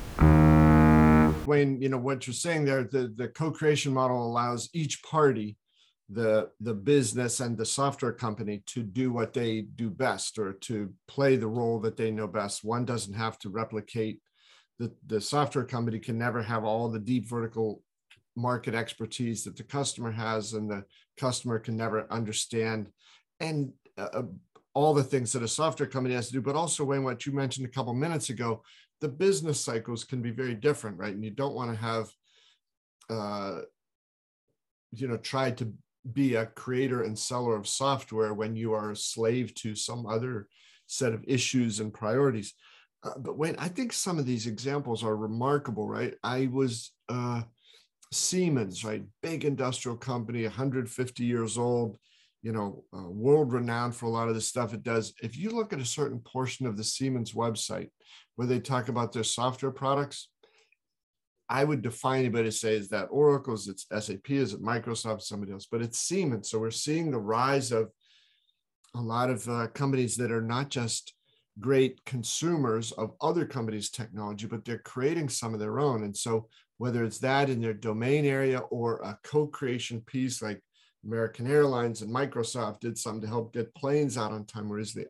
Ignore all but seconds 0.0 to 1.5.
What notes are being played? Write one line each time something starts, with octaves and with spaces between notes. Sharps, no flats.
D#2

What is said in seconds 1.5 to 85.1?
when you know what you're saying there, the, the co-creation model allows each party the the business and the software company to do what they do best or to play the role that they know best. One doesn't have to replicate the, the software company can never have all the deep vertical market expertise that the customer has and the customer can never understand and uh, uh all the things that a software company has to do. But also Wayne, what you mentioned a couple minutes ago the business cycles can be very different right and you don't want to have uh, you know try to be a creator and seller of software when you are a slave to some other set of issues and priorities. Uh, but when I think some of these examples are remarkable, right? I was uh, Siemens, right? Big industrial company, 150 years old, you know, uh, world renowned for a lot of the stuff it does. If you look at a certain portion of the Siemens website where they talk about their software products, I would define anybody to say is that Oracle's, it's SAP, is it Microsoft, somebody else, but it's Siemens. So we're seeing the rise of a lot of uh, companies that are not just great consumers of other companies' technology, but they're creating some of their own. And so whether it's that in their domain area or a co-creation piece like American Airlines and Microsoft did something to help get planes out on time more easily.